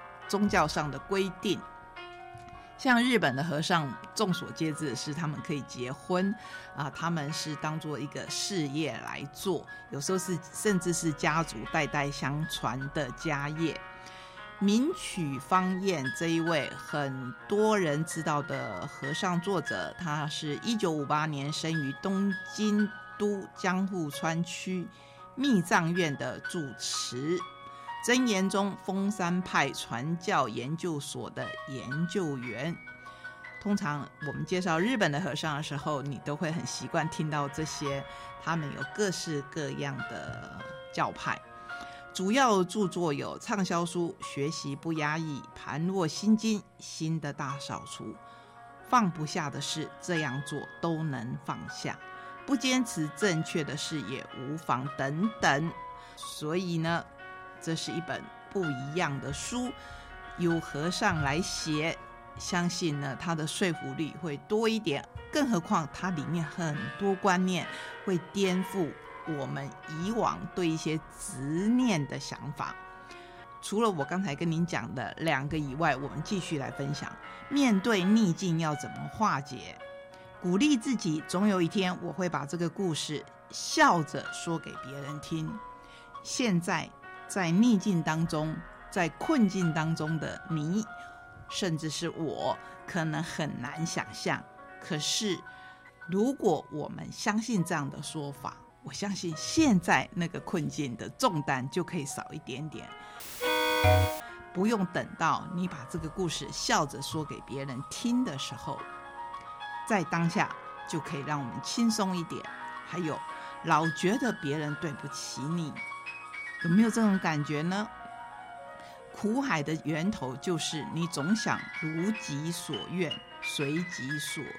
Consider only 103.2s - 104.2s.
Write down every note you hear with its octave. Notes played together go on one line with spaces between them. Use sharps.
D#4 B4 C#6
F#2 D#5 F#5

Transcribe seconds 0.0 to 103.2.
宗教上的规定。像日本的和尚，众所皆知的是，他们可以结婚啊，他们是当做一个事业来做，有时候是甚至是家族代代相传的家业。名曲方彦这一位很多人知道的和尚作者，他是一九五八年生于东京都江户川区密藏院的住持。真言宗峰山派传教研究所的研究员，通常我们介绍日本的和尚的时候，你都会很习惯听到这些。他们有各式各样的教派，主要著作有畅销书《学习不压抑》《盘若心经》《心的大扫除》，放不下的事这样做都能放下，不坚持正确的事也无妨等等。所以呢。这是一本不一样的书，由和尚来写，相信呢，他的说服力会多一点。更何况它里面很多观念会颠覆我们以往对一些执念的想法。除了我刚才跟您讲的两个以外，我们继续来分享：面对逆境要怎么化解？鼓励自己，总有一天我会把这个故事笑着说给别人听。现在在逆境当中，在困境当中的你，甚至是我，可能很难想象。可是，如果我们相信这样的说法，我相信现在那个困境的重担就可以少一点点。